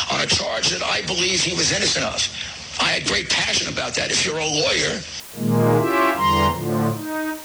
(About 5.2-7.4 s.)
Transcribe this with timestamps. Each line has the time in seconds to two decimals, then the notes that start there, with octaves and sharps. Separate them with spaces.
5.35 A#2 D#3 G#3 A#3
5.77 C#4 E4 F4 G4 E5
6.16 E2 D3 E3 G3 A#5 C6
6.49 A2 D3 F3
6.95 D#4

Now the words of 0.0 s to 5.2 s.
on a charge that I believe he was innocent of. I had great passion about that. If you're a lawyer